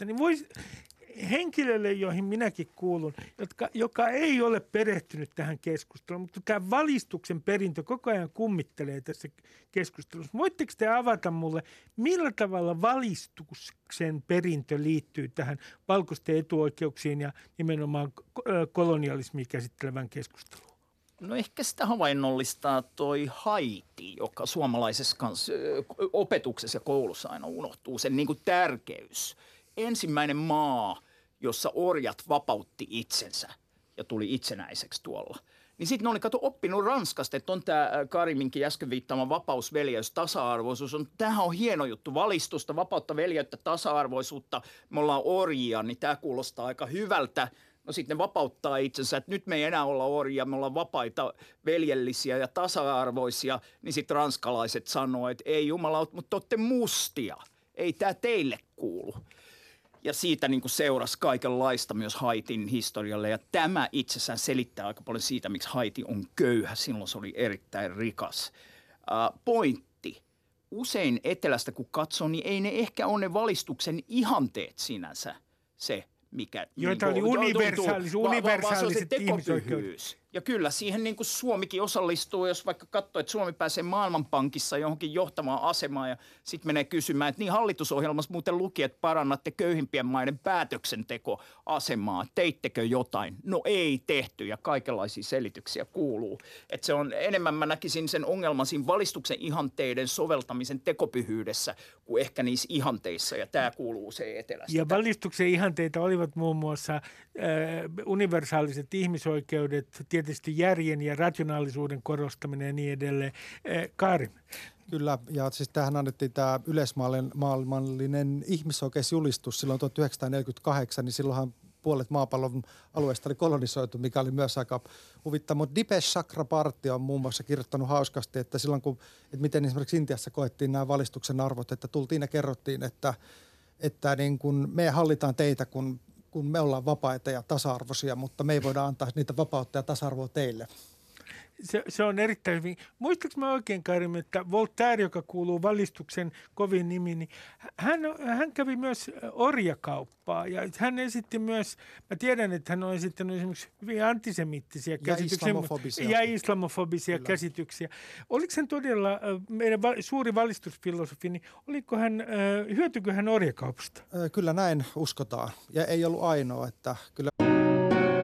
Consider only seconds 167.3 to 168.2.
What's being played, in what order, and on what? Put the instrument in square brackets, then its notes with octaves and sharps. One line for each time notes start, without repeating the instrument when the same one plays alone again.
[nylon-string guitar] C3 F#3 D#4
C3 F#3 F#4